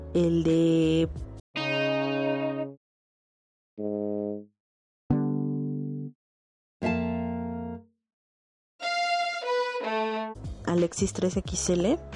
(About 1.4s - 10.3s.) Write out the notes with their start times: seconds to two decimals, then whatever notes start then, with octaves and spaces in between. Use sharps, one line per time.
1.57 C#3 D#4
3.79 G#2
5.10 D3 G3 B3
6.82 F2 A#3 E5 F5 A5
8.82 F5
9.44 B4
9.83 A3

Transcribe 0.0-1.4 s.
el de